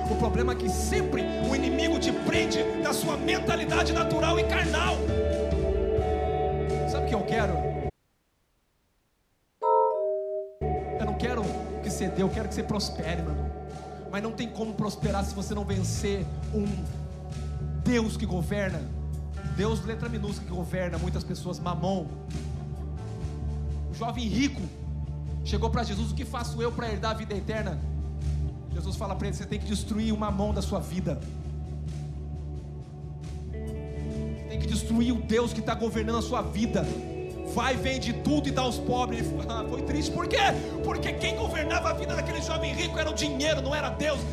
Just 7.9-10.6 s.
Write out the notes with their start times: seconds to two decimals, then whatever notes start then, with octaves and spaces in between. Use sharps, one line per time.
9.62 A4 C5 D#5 A#5 B5 E6
9.91 G4 D#5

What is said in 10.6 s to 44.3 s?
Eu não quero que você dê, eu quero que você prospere, meu irmão. Mas não tem como prosperar se você não vencer um Deus que governa Deus, letra minúscula, que governa muitas pessoas, mamon. O jovem rico chegou para Jesus: O que faço eu para herdar a vida eterna? Jesus fala para ele: Você tem que destruir o mamão da sua vida. Você tem que destruir o Deus que está governando a sua vida vai, vende tudo e dá aos pobres. Ah, foi triste, por quê? Porque quem governava a vida daquele jovem rico era o dinheiro, não era Deus.